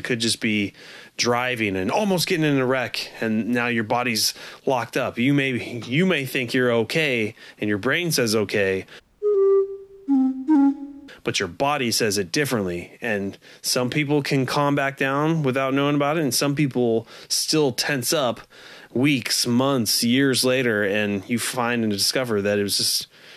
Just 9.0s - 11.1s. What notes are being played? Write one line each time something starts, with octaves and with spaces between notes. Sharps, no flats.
G#4
G4
C#4
C4
D#4
C#4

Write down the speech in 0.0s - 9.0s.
It could just be driving and almost getting in a wreck and now your body's locked up. You may you may think you're okay and your brain says okay